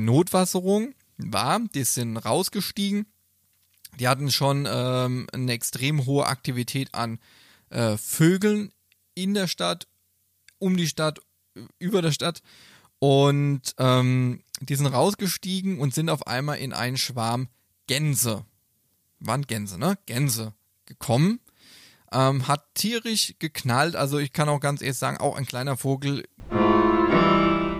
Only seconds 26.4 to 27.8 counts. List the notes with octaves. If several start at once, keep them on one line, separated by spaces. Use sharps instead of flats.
G#2 A3 E4 F4
E3 G3 D#4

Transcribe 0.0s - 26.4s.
Notwasserung war, die sind rausgestiegen. Die hatten schon ähm, eine extrem hohe Aktivität an äh, Vögeln in der Stadt, um die Stadt, über der Stadt. Und ähm, die sind rausgestiegen und sind auf einmal in einen Schwarm Gänse, waren Gänse, ne? Gänse gekommen. Ähm, hat tierisch geknallt, also ich kann auch ganz ehrlich sagen, auch ein kleiner Vogel